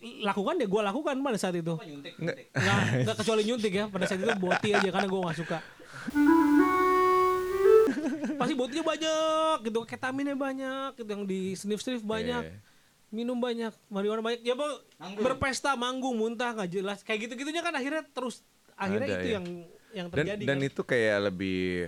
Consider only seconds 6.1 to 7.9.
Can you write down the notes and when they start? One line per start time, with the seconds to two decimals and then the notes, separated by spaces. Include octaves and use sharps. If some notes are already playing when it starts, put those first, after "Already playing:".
6.14 D4
6.27 E4
6.41 D4
6.59 F#4
7.50 G4
7.65 A4